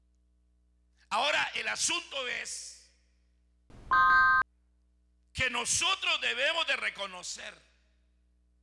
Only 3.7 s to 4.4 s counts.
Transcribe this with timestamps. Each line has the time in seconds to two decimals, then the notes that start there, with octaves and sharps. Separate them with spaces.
3.91 C6 D#6 G6
4.10 G6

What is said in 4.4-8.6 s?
que nosotros debemos de reconocer